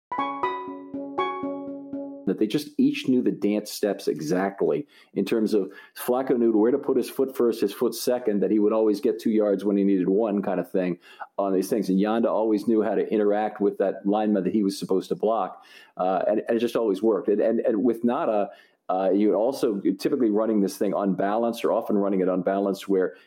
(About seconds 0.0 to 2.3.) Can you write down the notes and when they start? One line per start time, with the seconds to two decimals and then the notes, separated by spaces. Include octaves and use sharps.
0.12 B5
0.18 C#4 G#5 C#6
0.43 F#4 B5 D#6
0.68 C#4
0.94 C#4
1.18 F#4 G#5 C#6
1.43 C#4
1.68 C#4
1.93 C#4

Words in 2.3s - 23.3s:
That they just each knew the dance steps exactly in terms of Flacco knew where to put his foot first, his foot second. That he would always get two yards when he needed one, kind of thing on these things. And Yanda always knew how to interact with that lineman that he was supposed to block, uh, and, and, it just always worked. And, and, and with Ngata uh, you would also typically running this thing unbalanced or often running it unbalanced where,